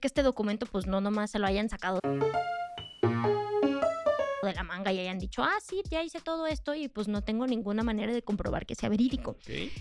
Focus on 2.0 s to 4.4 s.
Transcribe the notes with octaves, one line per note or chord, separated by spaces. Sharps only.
C#3
A4
F5
F#7
A#2
G#4
C#4
E5
D5
C#5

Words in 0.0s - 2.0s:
que este documento, pues no nomás se lo hayan sacado